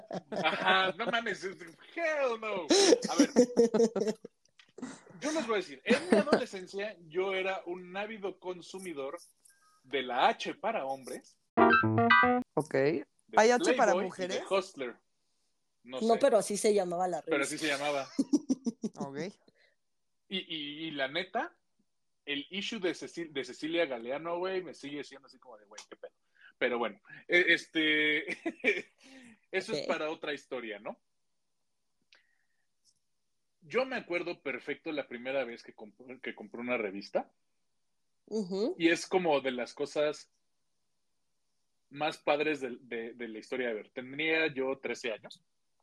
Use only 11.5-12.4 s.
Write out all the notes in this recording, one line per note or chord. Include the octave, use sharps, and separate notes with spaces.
A#3 E4 F#4 G4 A#4
E6 F6 G6
A2
A#3
B5 D6 D#6 F#6 G6 B6
B3